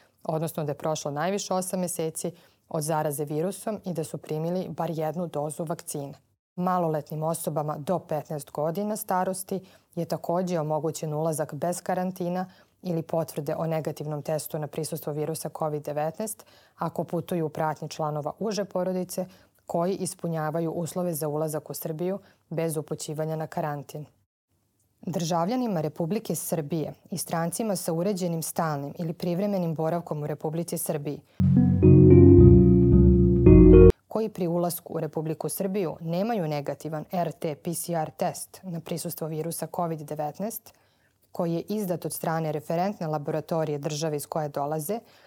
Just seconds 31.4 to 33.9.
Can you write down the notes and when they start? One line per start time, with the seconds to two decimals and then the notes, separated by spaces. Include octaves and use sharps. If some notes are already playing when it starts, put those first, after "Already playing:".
Already playing: F#2 C#3 F#3
31.57 B3
31.83 F#2 C#3 F#3 D#4 F#4
32.10 C#4 F4
32.37 C#2 B2 F#3
32.92 C#2 B2 F#3
33.46 G#1 F#2 F3 D#4 F#4
33.73 F#4 A#4